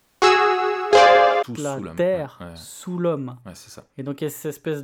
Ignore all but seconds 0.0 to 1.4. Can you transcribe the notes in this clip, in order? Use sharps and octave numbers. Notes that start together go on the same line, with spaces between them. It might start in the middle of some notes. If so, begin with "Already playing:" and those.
F#4 G#4 E6
G#4 C5 D5 F5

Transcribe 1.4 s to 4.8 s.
Tout la sous terre sous l'homme. Ça. Et donc il y a cette espèce